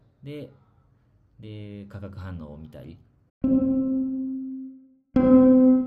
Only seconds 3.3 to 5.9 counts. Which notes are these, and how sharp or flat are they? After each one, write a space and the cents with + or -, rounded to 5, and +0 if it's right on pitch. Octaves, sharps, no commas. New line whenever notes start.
C4 +10
C4 -30